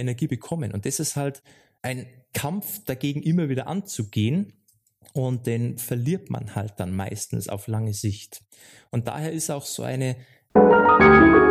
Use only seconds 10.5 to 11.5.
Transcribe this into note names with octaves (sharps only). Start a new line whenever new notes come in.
F#3 G#3 D4 A4 B4 F#5
A#5 F6
A#5 D#6
D2 G4 G#6 C#7
F#2 E4
F#4 G#4